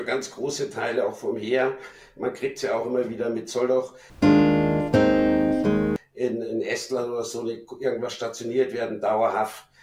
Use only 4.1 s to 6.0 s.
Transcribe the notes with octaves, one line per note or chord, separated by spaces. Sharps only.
D#2 D#3 G#3 D4 F4
D#2 D#3 G#3 C4 D#4
D#2 D#3 G#3